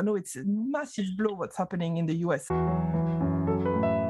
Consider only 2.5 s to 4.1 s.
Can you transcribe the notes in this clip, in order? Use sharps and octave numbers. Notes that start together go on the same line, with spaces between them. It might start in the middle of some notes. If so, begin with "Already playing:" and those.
Already playing: E2 F#4
F#3
E3
F#2
F#3 A4
B4
A2
E5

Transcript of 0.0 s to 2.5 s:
I know it's a massive blow what's happening in the US.